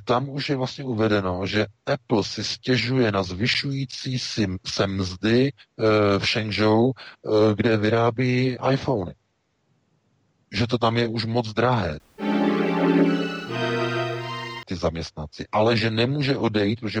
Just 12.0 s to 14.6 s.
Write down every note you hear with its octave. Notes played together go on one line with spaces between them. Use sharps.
F3 G#3 C#4 D4 G4 A4
E6 F#6
B2 F4 A#4 E5 D#6 G6
A#5 C6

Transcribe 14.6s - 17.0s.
ty zaměstnanci, ale že nemůže odejít, protože